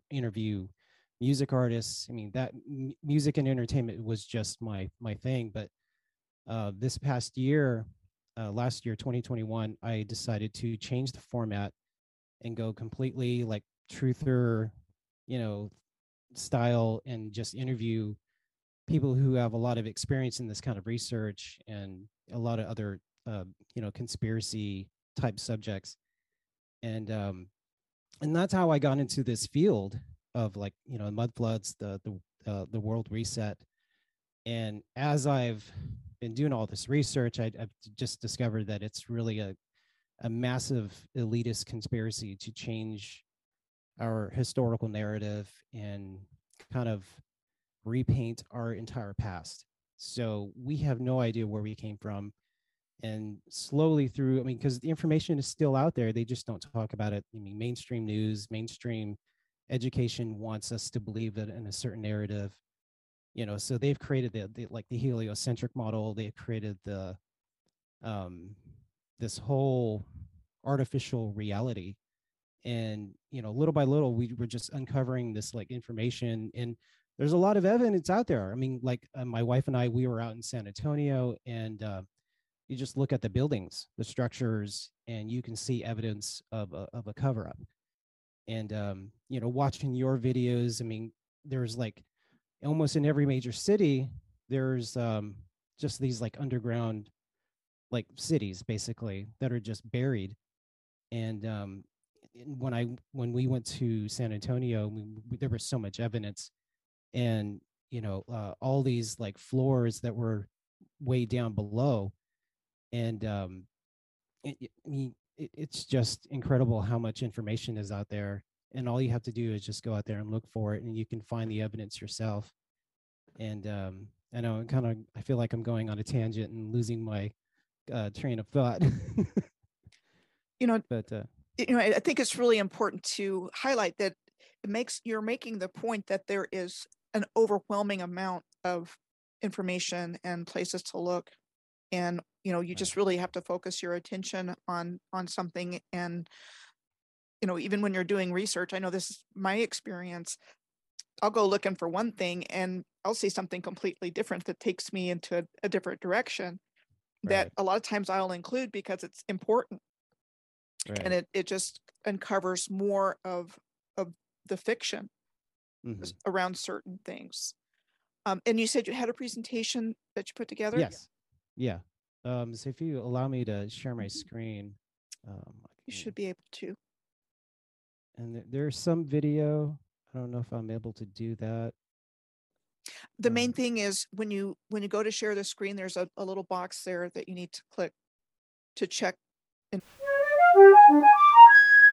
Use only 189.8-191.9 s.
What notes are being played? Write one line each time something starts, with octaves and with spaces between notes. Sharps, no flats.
C#5
D5
F5
G4
G#5
D4
G#5
D6
A#5
G#6